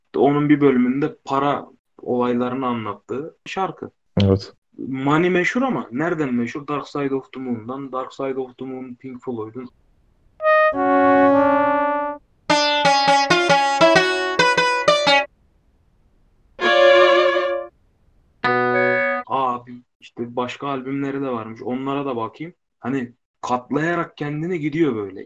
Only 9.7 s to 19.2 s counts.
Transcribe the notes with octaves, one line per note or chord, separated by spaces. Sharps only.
D#5
C#4 F#4
D4
D4
C#4
C#4
F4
C#4
E4
F#4
B4
B4
D5
C#4
F4 C#5 D5
B2 B3
C#5